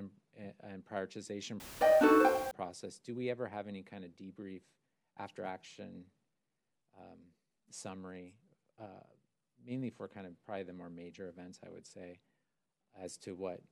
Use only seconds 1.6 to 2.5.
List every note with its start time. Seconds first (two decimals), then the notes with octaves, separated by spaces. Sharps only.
1.81 D5 D#5 G5
2.01 D4 D#4 F#4 A4
2.20 C5 G5